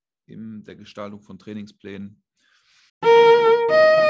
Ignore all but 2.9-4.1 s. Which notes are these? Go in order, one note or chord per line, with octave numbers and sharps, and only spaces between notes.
A#4
D#5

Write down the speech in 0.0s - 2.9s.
in der Gestaltung von Trainingsplänen,